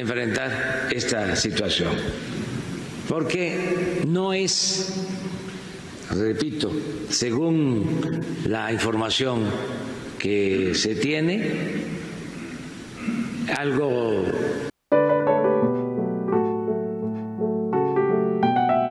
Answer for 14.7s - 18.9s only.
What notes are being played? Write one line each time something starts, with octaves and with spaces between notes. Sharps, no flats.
D3 B4 D5
B4 D5
B4
A3 A4 C#5
A4
G4 B4
B2
F#3 A3
G4
A2 F#4 A4
F#3 A3
A2
F#3 A3
C#3 F#4 A4
G4
F#3 A3
B2 G5
F#5
E5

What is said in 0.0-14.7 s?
enfrentar esta situación. Porque no es, repito, según la información que se tiene, algo